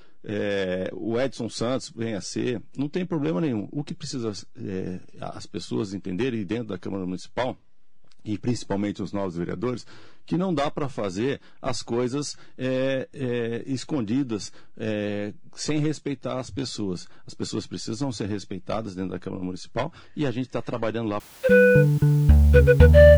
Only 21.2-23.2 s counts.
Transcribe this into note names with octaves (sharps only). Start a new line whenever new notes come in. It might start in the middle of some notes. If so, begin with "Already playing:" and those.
C5
G3 B4
D3
D3
D2
C#3 B4
B4
D#2 B4
D5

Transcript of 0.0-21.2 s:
é, o Edson Santos venha a ser, não tem problema nenhum. O que precisa é, as pessoas entenderem dentro da Câmara Municipal e principalmente os novos vereadores, que não dá para fazer as coisas é, é, escondidas, é, sem respeitar as pessoas. As pessoas precisam ser respeitadas dentro da Câmara Municipal e a gente está trabalhando lá